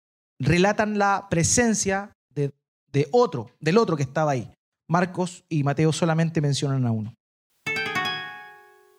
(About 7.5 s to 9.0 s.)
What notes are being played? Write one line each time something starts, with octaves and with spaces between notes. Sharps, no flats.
A4
G5
G#4
F#4
G#5